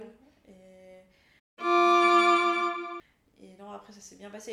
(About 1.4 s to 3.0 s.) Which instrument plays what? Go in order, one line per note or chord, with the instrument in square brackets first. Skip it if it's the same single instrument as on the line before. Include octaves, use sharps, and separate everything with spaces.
[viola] F4 D6